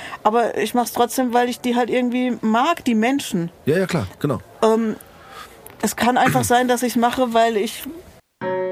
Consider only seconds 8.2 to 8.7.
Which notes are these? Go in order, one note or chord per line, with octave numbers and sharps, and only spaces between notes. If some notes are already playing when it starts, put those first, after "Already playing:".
F#3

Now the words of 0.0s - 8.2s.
aber ich mache es trotzdem, weil ich die halt irgendwie mag, die Menschen. Ja, ja, klar, genau. Ähm, es kann einfach sein, dass ich es mache, weil ich,